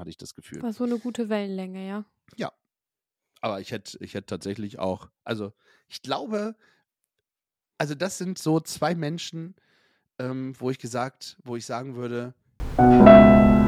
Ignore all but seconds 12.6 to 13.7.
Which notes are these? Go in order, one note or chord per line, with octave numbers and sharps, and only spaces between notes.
B2 F#5
C#2
E5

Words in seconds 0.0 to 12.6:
hatte ich das Gefühl. War so eine gute Wellenlänge, ja. Aber ich hätte, ich hätte tatsächlich auch, also ich glaube, also das sind so zwei Menschen, ähm, wo ich gesagt, wo ich sagen würde,